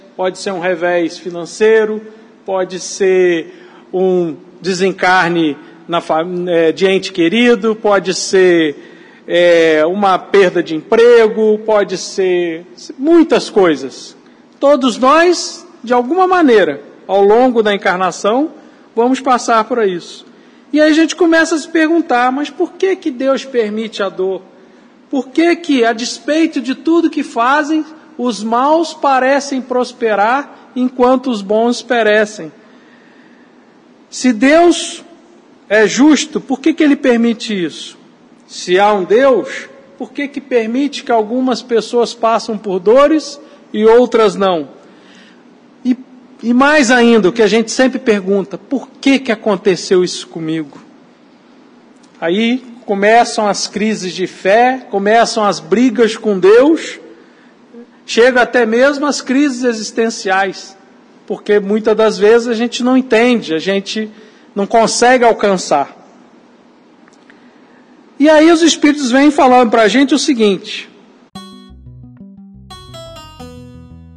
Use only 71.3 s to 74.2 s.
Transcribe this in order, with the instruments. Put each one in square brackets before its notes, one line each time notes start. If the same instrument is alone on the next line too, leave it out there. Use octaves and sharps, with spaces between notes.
[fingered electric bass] G3 [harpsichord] F#4
[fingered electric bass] B3
C2
B2
B3
G3
G3
C2
[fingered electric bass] F#1 [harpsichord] F#4
[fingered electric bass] B2
[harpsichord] E4
[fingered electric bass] F#1
[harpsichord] D#4
[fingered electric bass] F#1
[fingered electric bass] E2 [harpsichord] B3
[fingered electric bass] B2
E2
E2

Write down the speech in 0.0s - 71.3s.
Pode ser um revés financeiro, pode ser um desencarne na, é, de ente querido, pode ser é, uma perda de emprego, pode ser muitas coisas. Todos nós, de alguma maneira, ao longo da encarnação, vamos passar por isso. E aí a gente começa a se perguntar, mas por que que Deus permite a dor? Por que que, a despeito de tudo que fazem, os maus parecem prosperar enquanto os bons perecem? Se Deus é justo, por que que ele permite isso? Se há um Deus, por que, que permite que algumas pessoas passem por dores e outras não? E, e mais ainda, o que a gente sempre pergunta, por que, que aconteceu isso comigo? Aí começam as crises de fé, começam as brigas com Deus, chega até mesmo as crises existenciais, porque muitas das vezes a gente não entende, a gente não consegue alcançar. E aí os Espíritos vêm falando para a gente o seguinte: